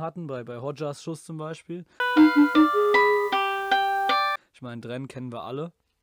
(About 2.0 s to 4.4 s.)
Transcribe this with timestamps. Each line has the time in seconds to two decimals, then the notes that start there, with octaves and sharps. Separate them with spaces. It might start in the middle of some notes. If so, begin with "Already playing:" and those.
Already playing: B4
2.16 D#4 F5
2.36 D4
2.55 D#4 D5
2.75 G#4
2.94 B5
3.32 G4
3.71 G5
4.09 D5